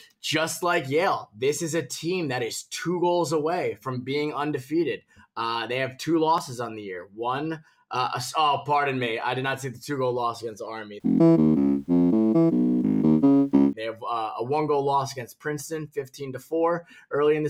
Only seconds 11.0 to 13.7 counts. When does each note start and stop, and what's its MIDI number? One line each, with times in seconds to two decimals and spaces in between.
11.04 11.16 29
11.20 11.36 52
11.37 11.55 39
11.56 11.76 37
11.89 12.07 41
12.12 12.31 45
12.34 12.50 52
12.51 12.81 35
12.83 13.00 32
13.03 13.16 39
13.23 13.42 49
13.53 13.67 37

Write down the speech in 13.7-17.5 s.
They have uh, a one goal loss against Princeton, 15 to 4 early in the